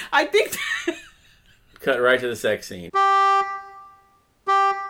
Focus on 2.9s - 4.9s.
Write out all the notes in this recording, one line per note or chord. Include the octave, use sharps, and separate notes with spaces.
G4
G4